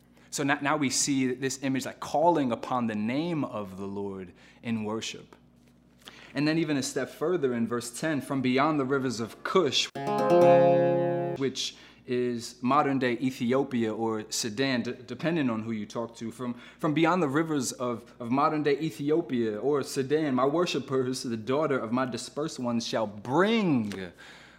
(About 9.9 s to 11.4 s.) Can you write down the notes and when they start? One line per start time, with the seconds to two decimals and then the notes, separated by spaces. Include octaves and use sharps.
9.95 C#3
10.07 G#3
10.18 C4
10.30 F3
10.41 C#3